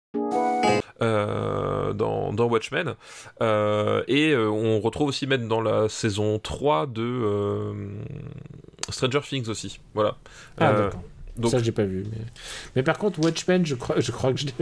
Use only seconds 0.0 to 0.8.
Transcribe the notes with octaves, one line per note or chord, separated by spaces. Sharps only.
A#3 D4 G#4
E4 B4 F#5
G#2 B2 G#3 F4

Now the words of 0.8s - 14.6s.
dans, dans Watchmen et on retrouve aussi même dans la saison 3 de Stranger Things aussi. Voilà. Ah, d'accord. Donc... Ça, j'ai pas vu. Mais... par contre, Watchmen, je crois, je crois que je